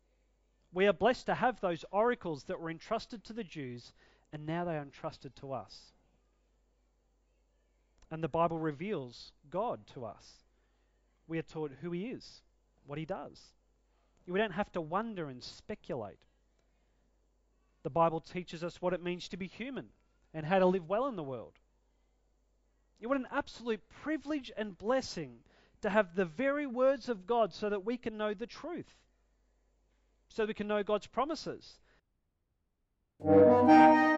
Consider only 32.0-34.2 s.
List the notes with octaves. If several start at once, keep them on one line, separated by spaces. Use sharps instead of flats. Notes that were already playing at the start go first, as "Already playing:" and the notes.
G2 D#3
B3
D#4 G5
D#5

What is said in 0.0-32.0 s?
We are blessed to have those oracles that were entrusted to the Jews, and now they are entrusted to us. And the Bible reveals God to us. We are taught who He is, what He does. We don't have to wonder and speculate. The Bible teaches us what it means to be human and how to live well in the world. What an absolute privilege and blessing to have the very words of God so that we can know the truth so we can know God's promises,